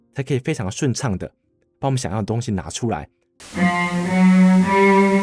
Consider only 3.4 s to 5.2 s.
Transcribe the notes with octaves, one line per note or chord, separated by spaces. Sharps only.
F3
F#3
G3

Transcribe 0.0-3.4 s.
才可以非常顺畅的把我们想要的东西拿出来。